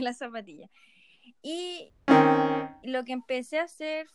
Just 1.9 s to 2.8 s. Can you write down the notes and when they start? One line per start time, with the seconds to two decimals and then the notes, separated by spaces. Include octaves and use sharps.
2.08 D#3 C4 C#4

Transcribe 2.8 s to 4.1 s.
lo que empecé a hacer